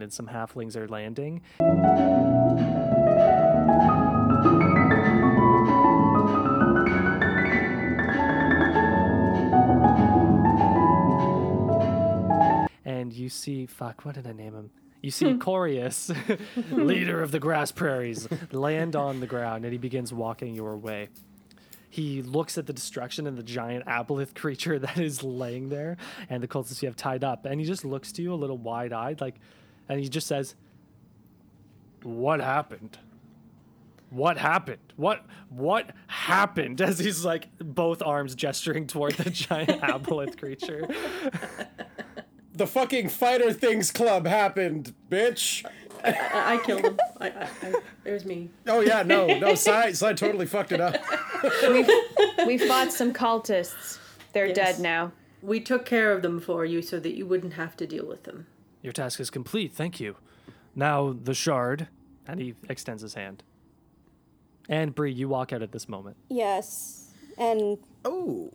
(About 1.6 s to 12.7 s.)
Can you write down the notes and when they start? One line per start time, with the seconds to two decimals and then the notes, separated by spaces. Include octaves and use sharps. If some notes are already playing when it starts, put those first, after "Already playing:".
Already playing: E3 C#4 E5
1.68 F#2
1.83 G#3 F#5
1.99 C#4
2.05 E5
2.14 B2
2.30 B1
2.45 E3
2.60 B3
2.75 C#3 E5
2.91 C#2 E5
3.07 F#3 D#5
3.17 E5
3.22 A3
3.27 F#5
3.37 D#3 E5
3.54 D#2
3.68 E3 G#5
3.79 G#5
3.84 G#1 D#6
3.99 G#2
4.14 G#1
4.30 C#3 E6
4.45 E3 D#6
4.60 F#2 C#7
4.76 G#1 B6
4.91 A3 A6
5.07 C#2
5.22 B2 C#6
5.37 C#2 B5
5.52 A3 C#6
5.68 C#4 B5
5.84 E3 A5
5.99 G#2
6.15 G#3 D#6
6.29 C#4 D#6
6.45 C#3 E6
6.61 C#2 F#6
6.75 F#3 F#6
6.86 C#7
6.92 F#2 G#6
7.06 D#3 F#6
7.22 F#2 A6
7.38 F#3 B6
7.45 C#7
7.52 B3 B6
7.68 B2
7.83 E2
7.99 A3 A6
8.09 G#6
8.14 C#4 A5
8.29 D#3 G#6
8.40 A6
8.45 E2
8.51 A6
8.60 E3 G#6
8.75 A3 A5
8.91 F#2
9.07 G#1
9.22 F#3
9.38 E2
9.53 B2 F#5
9.69 E2
9.84 B3 G#5
9.99 G#2
10.15 E3
10.30 G#2
10.45 B3 A5
10.61 F#2 G#5
10.76 E3 B5
10.92 F#2
11.07 C#3
11.23 F#3
11.37 F#2
11.53 G#1
11.68 A3 E5
11.83 F#2
11.99 D#3
12.15 F#2
12.29 D#3 G#5
12.41 G#5
12.50 A5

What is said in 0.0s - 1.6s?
and some halflings are landing,